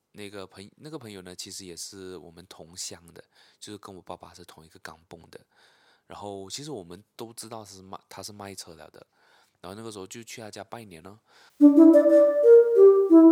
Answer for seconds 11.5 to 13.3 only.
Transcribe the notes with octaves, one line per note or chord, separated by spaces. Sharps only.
D4
E4
D5
D5
A#4
G4
E4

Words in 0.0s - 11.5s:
那个朋那个朋友呢，其实也是我们同乡的，就是跟我爸爸是同一个港崩的。然后其实我们都知道是卖他是卖车了的，然后那个时候就去他家拜年了。